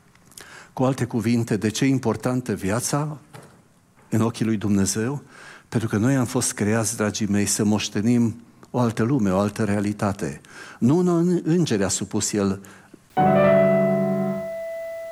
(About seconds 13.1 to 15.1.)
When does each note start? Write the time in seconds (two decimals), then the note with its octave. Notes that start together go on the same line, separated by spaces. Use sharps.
13.17 G2 D3 F#3 F#5
13.26 E5
13.36 D5
13.44 E5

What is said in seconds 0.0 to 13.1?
Cu alte cuvinte, de ce e importantă viața în ochii lui Dumnezeu? Pentru că noi am fost creați, dragii mei, să moștenim o altă lume, o altă realitate. Nu unor îngeri a supus el